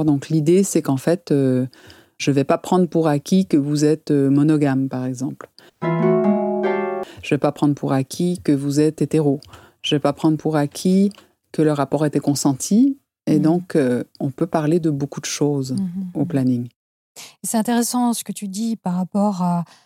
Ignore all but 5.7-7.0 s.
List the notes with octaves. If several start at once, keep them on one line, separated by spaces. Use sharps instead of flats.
E3 E4 F4 E5
A3 F#4
G#3
G4 C#5 F5 G5 A5